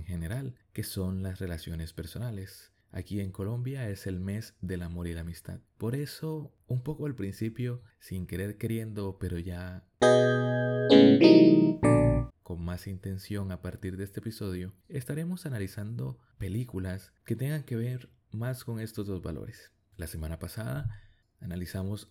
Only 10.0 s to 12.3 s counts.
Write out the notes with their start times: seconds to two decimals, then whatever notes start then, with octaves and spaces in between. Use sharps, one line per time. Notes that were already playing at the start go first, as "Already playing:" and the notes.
10.02 B2 B3 G#4 D#5 G6 G#6
10.90 A2 C#3 G#3 B3 C#4
11.20 C3 E3 F#3 G3 A3 D#4
11.83 A#1 B2 D3 D5